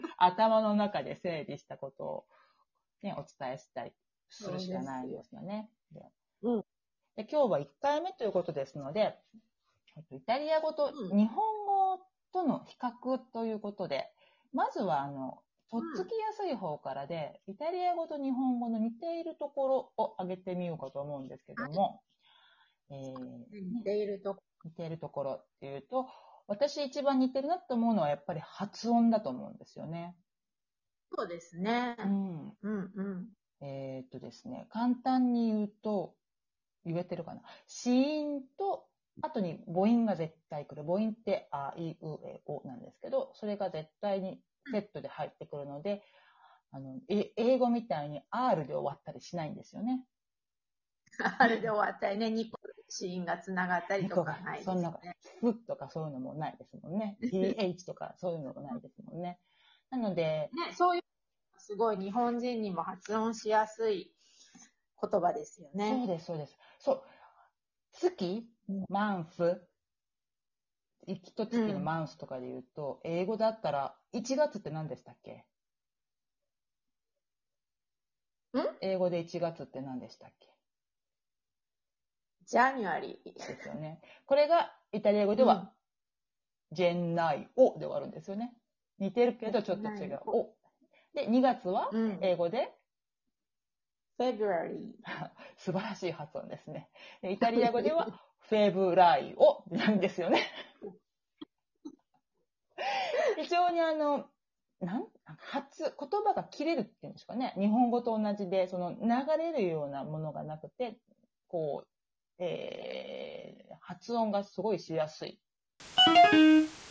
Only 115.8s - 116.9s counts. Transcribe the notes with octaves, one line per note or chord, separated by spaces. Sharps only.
F#5
E4
F5
G#4
D#4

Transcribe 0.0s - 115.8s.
頭の中で整理したことを、ね、お伝えしたりするしかないんですよね。でうん で今日は1回目ということですので、えっと イタリア語とうん日本語との比較ということで、まずは、あの、とっつきやすい方からで、イタリア語と日本語の似ているところを挙げてみようかと思うんですけども、えー似ているとこ。似ているところっていうと、私一番似てるなと思うのはやっぱり発音だと思うんですよね。そうですね。うん。うんうん。えーっとですね、簡単に言うと、言えてるかな？子音と、後に母音が絶対来る。母音って、あ、い、う、え、おなんですけど、それが絶対にセットで入ってくるので、あの、え英語みたいに R で終わったりしないんですよね。あれで終わったりね、2個 シーンが繋がったりとかないですねそんな、ふとかそういうのもないですもんね。th とかそういうのもないですもんね。なので、ね、そういう、すごい日本人にも発音しやすい言葉ですよそうね。です、そうです。そう。月、マンス、一月のマンスとかで言うと、英語だったら、1月って何でしたっけ？ん？英語で1月って何でしたっけ？ジャニュアリー。ですよね。これが、イタリア語では、ジェンナイオで終わるんですよね。似てるけど、ちょっと違う。お。で、2月は、うん。英語で、February。素晴らしい発音ですね。でイタリア語では、 フェブライオなんですよね。非常にあの、なん、発、言葉が切れるっていうんですかね。日本語と同じで、その流れるようなものがなくて、こう、えー、発音がすごいしやすい